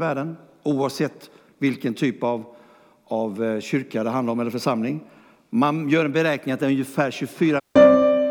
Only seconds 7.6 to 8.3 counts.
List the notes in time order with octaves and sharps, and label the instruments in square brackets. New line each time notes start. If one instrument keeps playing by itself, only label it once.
[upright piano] C4 D5